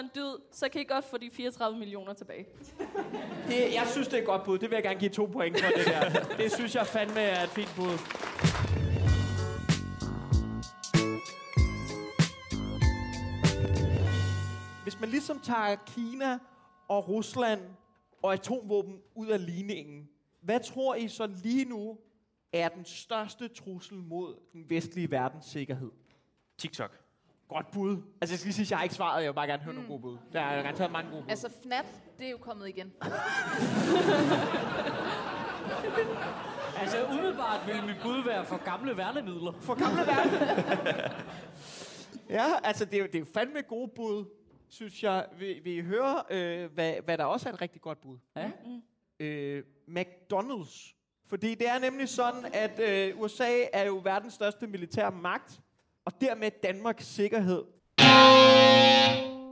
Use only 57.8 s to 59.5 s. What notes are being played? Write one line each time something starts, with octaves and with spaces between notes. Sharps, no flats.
A#2 C4 C5 C#5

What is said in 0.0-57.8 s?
en dyd, så kan I godt få de 34 millioner tilbage. Det, jeg synes, det er et godt bud. Det vil jeg gerne give to point for det der. Det synes jeg fandme er et fint bud. Hvis man ligesom tager Kina og Rusland og atomvåben ud af ligningen, hvad tror I så lige nu er den største trussel mod den vestlige verdens sikkerhed? TikTok. Godt bud. Altså, jeg skal lige sige, at jeg har ikke svaret. Jeg vil bare gerne høre mm. nogle gode bud. Der er garanteret mange gode bud. Altså, FNAT, det er jo kommet igen. Altså, umiddelbart vil mit bud være for gamle værnemidler. For gamle verden. ja, altså det er, jo, det er jo fandme gode bud, synes jeg. Vi, vi hører, øh, hvad, hvad der også er et rigtig godt bud. Ja. Øh, McDonald's. Fordi det er nemlig sådan, at øh, USA er jo verdens største militære magt, og dermed Danmarks sikkerhed.